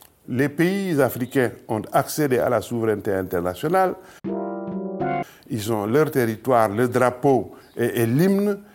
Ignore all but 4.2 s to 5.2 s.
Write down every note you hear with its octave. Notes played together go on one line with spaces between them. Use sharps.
G3 E4 F4 A#4
F#3 G3
D3 C4 F4 F#4 F5 F#5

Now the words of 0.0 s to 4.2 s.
Les pays africains ont accédé à la souveraineté internationale,